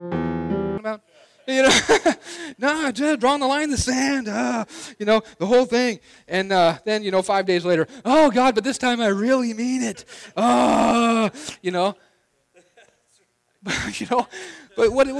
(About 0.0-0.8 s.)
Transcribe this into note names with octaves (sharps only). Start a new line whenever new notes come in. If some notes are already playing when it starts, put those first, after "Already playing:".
Already playing: F3
E2
G3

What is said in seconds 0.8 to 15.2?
about? You know, no, just drawing the line in the sand. Uh, you know, the whole thing. And uh, then, you know, five days later, oh, God, but this time I really mean it. Oh, you know. you know, but what, what do